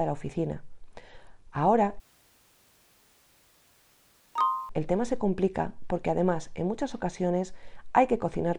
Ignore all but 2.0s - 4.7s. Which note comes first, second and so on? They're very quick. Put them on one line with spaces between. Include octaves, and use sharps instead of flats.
A#5 D#6 C6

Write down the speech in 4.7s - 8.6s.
el tema se complica porque además en muchas ocasiones hay que cocinar